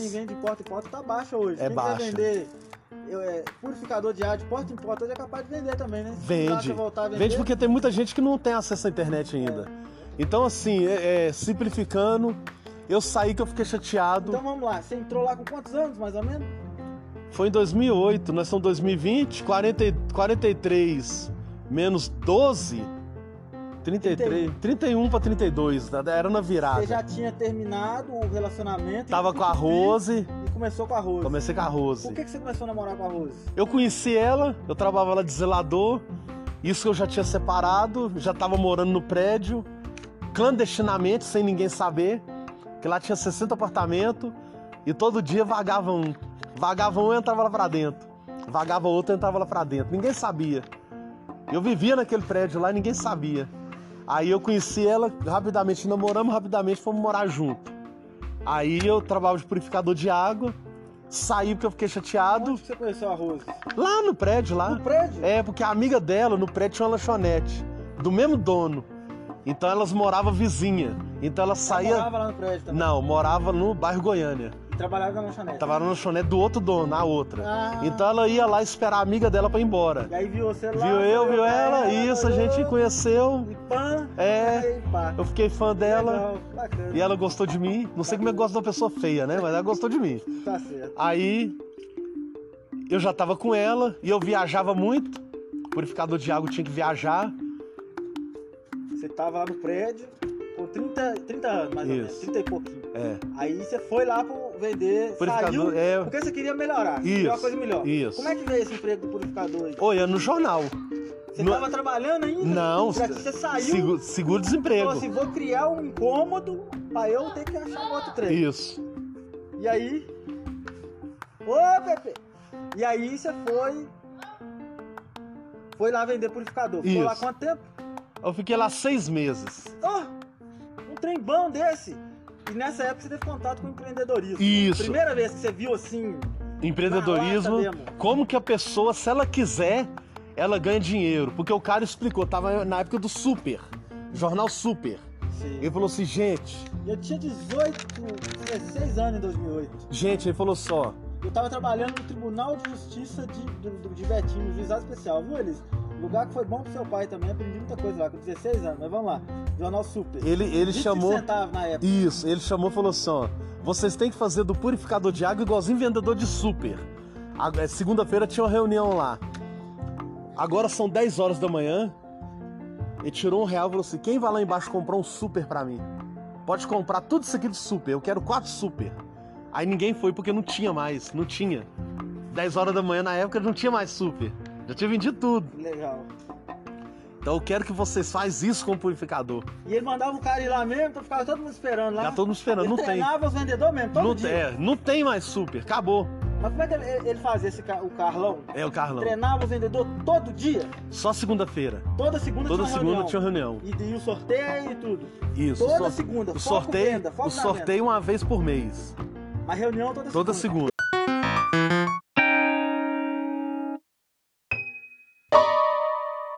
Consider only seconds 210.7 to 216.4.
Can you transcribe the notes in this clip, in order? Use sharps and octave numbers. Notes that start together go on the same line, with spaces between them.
F#6
F#4
C4
A1
D6
E3
F3
C#6
C#4 D#4 G5
D#7
D5 D#5 A#5 B5 C#6